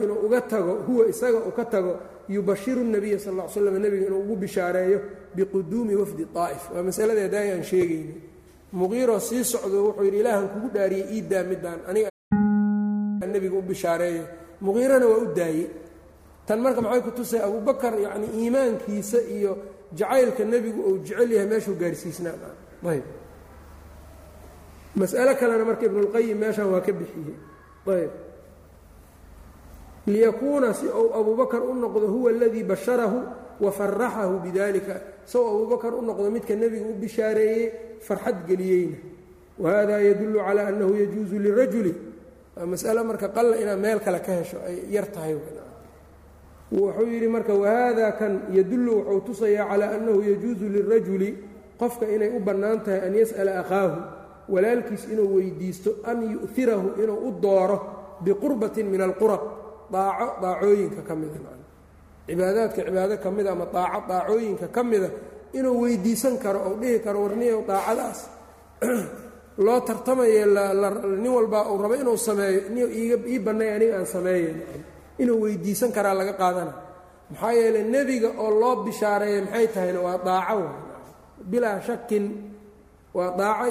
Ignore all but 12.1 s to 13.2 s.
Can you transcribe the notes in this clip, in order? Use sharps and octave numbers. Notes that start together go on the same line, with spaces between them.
G#3